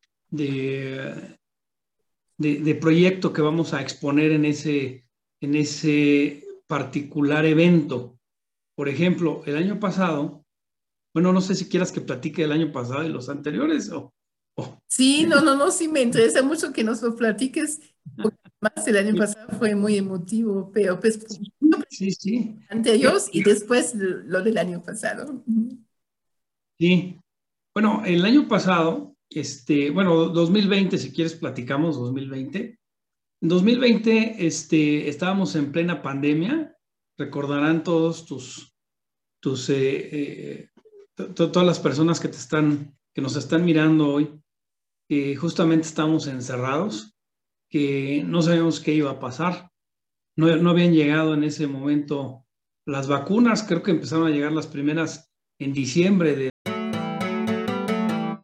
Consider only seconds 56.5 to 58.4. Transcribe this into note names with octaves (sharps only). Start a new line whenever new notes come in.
F#3 A3
E3 G3
F#3 A3
F#3 A3
G3 B3
F#3 A3
E3 G3